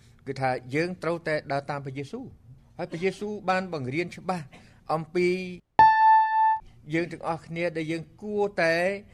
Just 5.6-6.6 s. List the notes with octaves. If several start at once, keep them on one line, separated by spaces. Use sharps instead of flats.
A5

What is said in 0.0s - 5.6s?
គឺថាយើងត្រូវតែដើរតាមព្រះយេស៊ូវហើយព្រះយេស៊ូវបានបង្រៀនច្បាស់អំពី